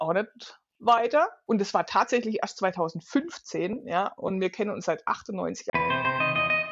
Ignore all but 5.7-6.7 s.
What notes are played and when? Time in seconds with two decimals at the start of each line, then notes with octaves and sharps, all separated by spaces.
5.74 E2 B4
5.90 C3 C5
6.04 C3 C5
6.20 D#3 D#5
6.35 E2 D#5
6.50 D#5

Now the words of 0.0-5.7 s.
auch nicht weiter und es war tatsächlich erst 2015, ja, und wir kennen uns seit 98,